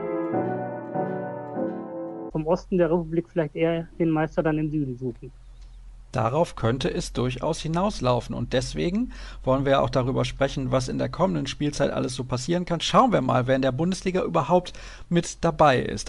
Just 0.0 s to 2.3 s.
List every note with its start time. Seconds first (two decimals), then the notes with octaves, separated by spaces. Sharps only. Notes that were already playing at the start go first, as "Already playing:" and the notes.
Already playing: F3 A3 C4 E4 G#4
0.32 B2 F#3 B3 D4 F#4
0.94 D3 F#3 B3 D4 F#4
1.55 F#3 A3 C4 E4